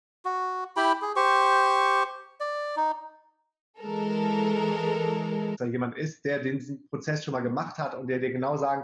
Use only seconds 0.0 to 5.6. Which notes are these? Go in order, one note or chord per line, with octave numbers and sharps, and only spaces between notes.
F#4
E4 G4 G5 B5
G#4
G4 C5 C#6
D5
D#4
E3 G#3 A4 A#4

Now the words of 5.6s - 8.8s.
da jemand ist, der den Prozess schon mal gemacht hat und der dir genau sagen